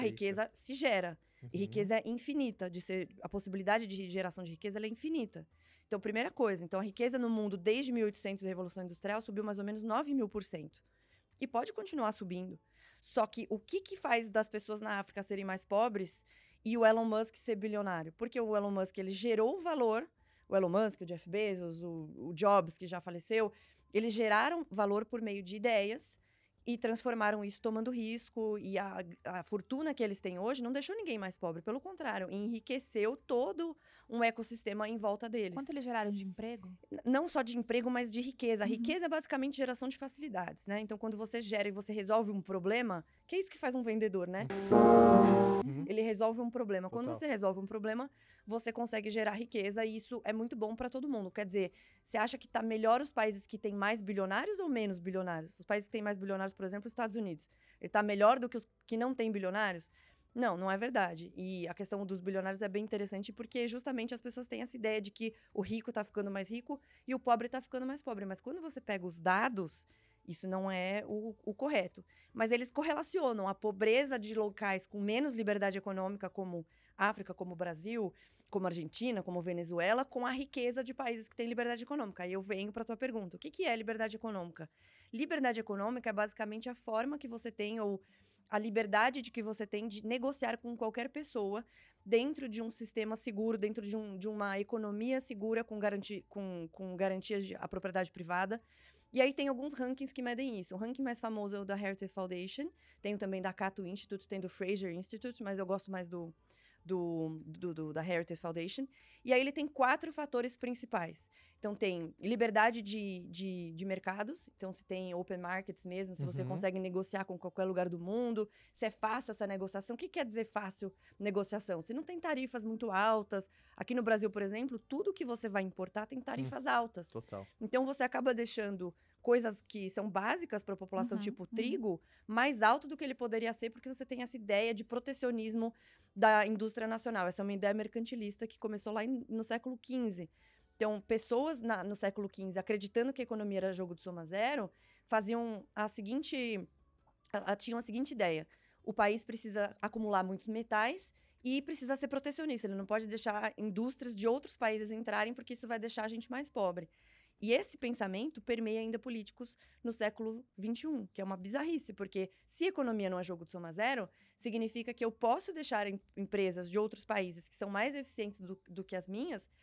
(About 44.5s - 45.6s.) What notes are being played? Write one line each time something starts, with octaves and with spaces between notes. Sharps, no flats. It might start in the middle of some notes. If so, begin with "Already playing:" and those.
Already playing: G3
A#2 G#3
G3